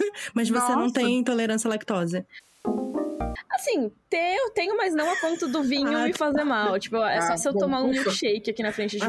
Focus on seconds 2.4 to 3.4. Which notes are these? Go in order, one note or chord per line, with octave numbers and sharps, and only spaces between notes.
G#3 A3 B3 F4 F#4 G#4
C4
D4 D#4 F4 G4 D5 D#5
A#1 A#3 D#5 F5 G5 D6